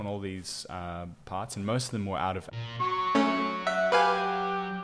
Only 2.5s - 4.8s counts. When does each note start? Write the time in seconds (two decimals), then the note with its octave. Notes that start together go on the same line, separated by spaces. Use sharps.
2.52 A#2
2.80 F#3 C#6
3.15 A3 C#4
3.67 E5 F#5
3.92 G4 B4 F5 G#5